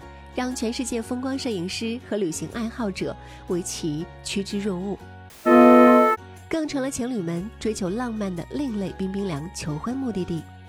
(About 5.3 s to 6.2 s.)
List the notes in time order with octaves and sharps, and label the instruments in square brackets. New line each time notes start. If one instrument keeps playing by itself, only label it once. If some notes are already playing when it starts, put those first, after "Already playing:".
[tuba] B3 [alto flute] F4 [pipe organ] A4 [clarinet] D#5